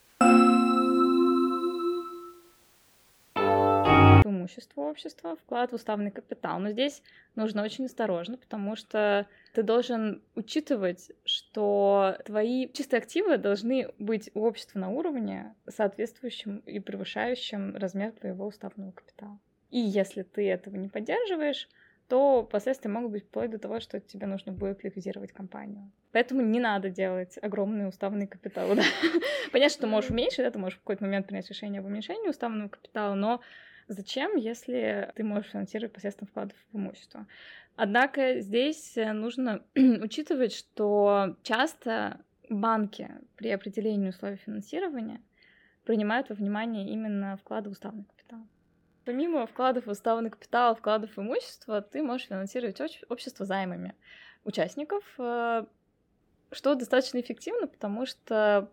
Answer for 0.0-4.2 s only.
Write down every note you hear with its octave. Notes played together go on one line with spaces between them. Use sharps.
A#3 C4 F4 E6
G2 A4
G1 D#3 C#4 F#4 G#4